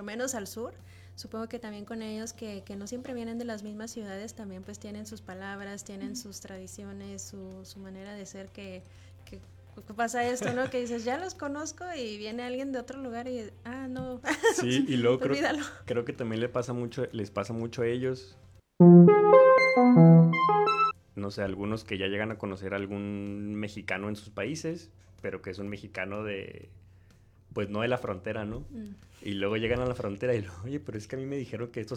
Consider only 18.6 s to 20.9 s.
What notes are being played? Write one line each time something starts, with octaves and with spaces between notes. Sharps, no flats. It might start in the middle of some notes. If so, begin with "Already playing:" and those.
F3
G#4
C5
C7
B3
E3
C6
G#4
E6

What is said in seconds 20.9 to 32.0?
no sé, algunos que ya llegan a conocer a algún mexicano en sus países, pero que es un mexicano de, pues no de la frontera, ¿no? Mm. Y luego llegan a la frontera y, oye, pero es que a mí me dijeron que esto